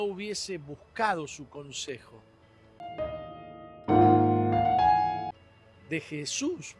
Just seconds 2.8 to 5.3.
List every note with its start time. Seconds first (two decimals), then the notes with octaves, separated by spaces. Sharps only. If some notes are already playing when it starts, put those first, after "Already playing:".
Already playing: F5
2.98 D#5
3.88 G#2 D#3 A#3 F4 F#5
4.52 F5
4.65 F#5
4.79 G#5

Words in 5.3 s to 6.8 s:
De Jesús